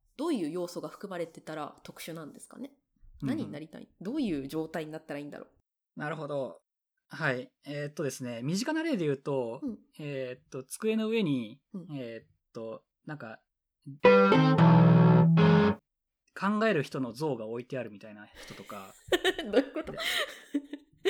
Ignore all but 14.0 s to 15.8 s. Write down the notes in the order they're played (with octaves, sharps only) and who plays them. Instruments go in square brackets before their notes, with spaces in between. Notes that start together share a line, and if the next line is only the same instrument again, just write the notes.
[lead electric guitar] G3 [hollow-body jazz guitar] B4
[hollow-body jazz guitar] D#3 A4 [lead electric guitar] C4
[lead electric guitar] B1 [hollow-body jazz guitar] E3
[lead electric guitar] F#2 G#3